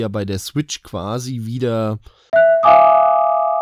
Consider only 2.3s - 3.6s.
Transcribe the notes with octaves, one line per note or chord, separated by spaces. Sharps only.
E5 F#6
E5 F5 G#5 D6 D#6